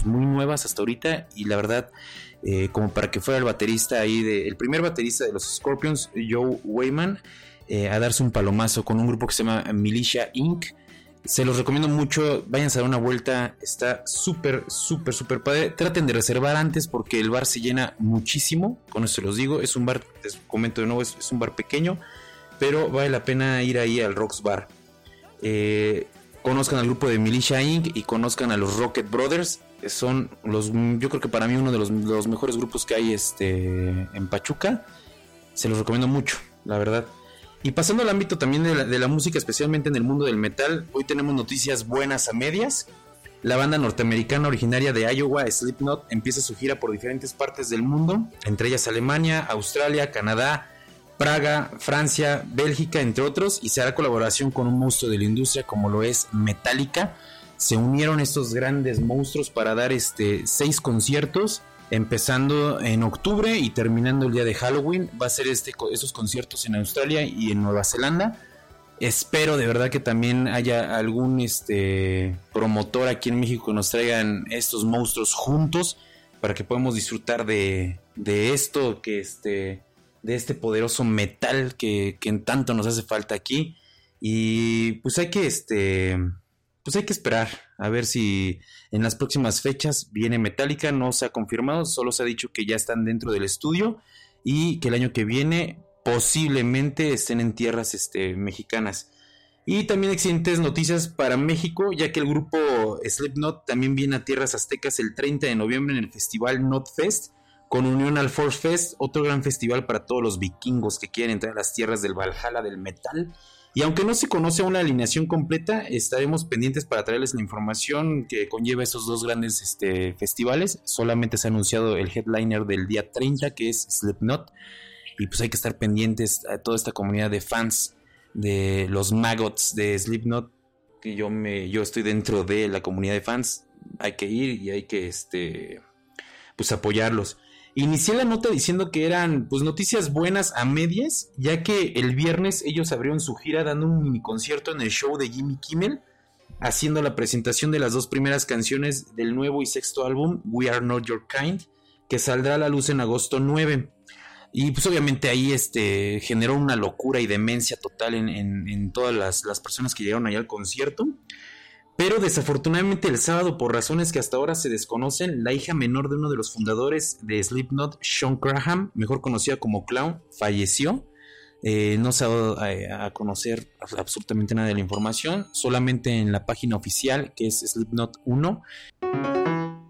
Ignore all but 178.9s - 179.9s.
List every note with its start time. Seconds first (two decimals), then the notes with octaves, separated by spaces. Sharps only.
179.02 F#4
179.13 C#3
179.24 C#4
179.35 F#4
179.45 E3